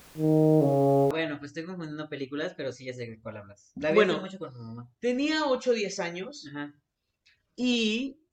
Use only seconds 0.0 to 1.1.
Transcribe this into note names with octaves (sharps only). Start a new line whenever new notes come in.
D#3
C#3